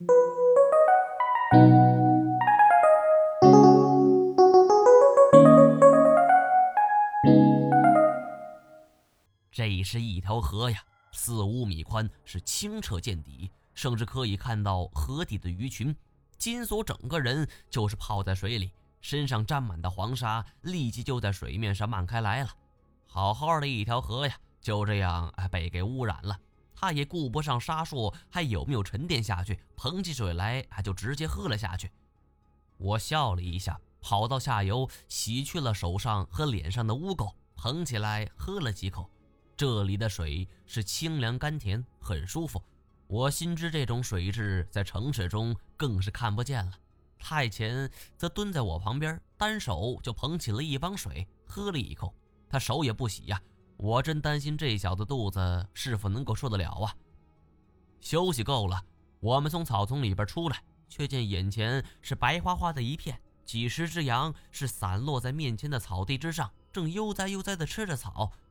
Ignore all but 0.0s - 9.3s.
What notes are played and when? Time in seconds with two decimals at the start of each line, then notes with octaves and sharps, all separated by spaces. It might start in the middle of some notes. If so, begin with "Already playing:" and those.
Already playing: F3
0.09 B4
0.56 C#5
0.72 D#5
0.88 F#5
1.20 B5
1.35 A#5
1.51 B2 F#3 B3 D#4 F#5
2.41 A#5
2.47 G#5
2.59 G#5
2.70 F5
2.83 D#5
3.42 C#3 G#3 C#4 F#4
3.53 G#4
3.63 F#4
4.38 F#4
4.54 F#4
4.70 G#4
4.86 B4
5.01 C#5
5.17 C#5
5.33 D#3 A#3 C#4 C#5
5.45 D#5
5.57 C#5
5.82 C#5
5.93 D#5
6.05 D#5
6.17 F5
6.29 F#5
6.77 G#5
7.24 C#3 G#3 B3 D#4
7.72 F#5
7.84 F5
7.95 D#5